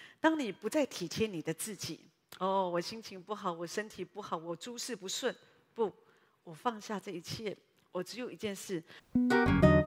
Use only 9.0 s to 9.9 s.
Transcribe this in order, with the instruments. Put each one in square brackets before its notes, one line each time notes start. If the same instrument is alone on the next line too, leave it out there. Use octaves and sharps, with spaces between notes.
[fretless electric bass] B3
[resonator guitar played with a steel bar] F#4 G4 A#4
[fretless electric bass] G1 F#2 [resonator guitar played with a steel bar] A#3 C#4
[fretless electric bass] E2 D3 F#3 [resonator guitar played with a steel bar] D#4 D#5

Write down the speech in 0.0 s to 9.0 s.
当你不再体贴你的自己，哦，我心情不好，我身体不好，我诸事不顺，不，我放下这一切，我只有一件事，